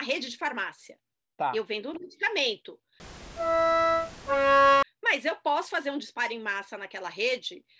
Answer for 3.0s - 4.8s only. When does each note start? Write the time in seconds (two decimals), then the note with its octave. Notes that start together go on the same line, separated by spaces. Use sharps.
3.39 E4 E5
4.29 C#4 C#5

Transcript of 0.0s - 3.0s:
rede de farmácia. Tá. Eu vendo um medicamento.